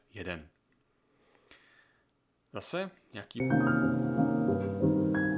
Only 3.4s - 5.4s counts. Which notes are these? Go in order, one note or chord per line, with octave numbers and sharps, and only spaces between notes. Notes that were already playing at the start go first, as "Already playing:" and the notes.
Already playing: C3 C#7
D#3 A#3 C#4 G6
D#6
F6
C3
D#3 A#3 C#4
G2
D#3 G3 C4
G#6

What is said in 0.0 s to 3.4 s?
jeden. Zase, jaký